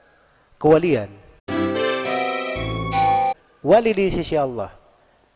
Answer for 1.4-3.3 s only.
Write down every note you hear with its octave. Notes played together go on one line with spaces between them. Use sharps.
G2 C3 G3 E4 G4
A4 C5 D5
F#3 B3 C4 D#5 E5 D7
A1 C#6
F3 B4 G5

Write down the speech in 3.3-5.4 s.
Wali di sisi Allah.